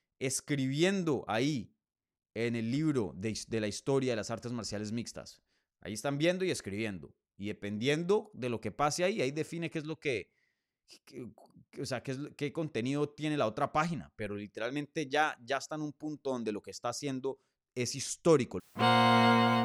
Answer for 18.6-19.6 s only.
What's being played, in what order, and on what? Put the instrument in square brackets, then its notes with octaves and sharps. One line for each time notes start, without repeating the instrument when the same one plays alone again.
[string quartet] A#2 A#3 C5 F#5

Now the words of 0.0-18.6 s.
escribiendo ahí en el libro de, de la historia de las artes marciales mixtas. Ahí están viendo y escribiendo. Y dependiendo de lo que pase ahí, ahí define qué es lo que, o sea, qué, contenido tiene la otra página. Pero literalmente ya, ya está en un punto donde lo que está haciendo es histórico.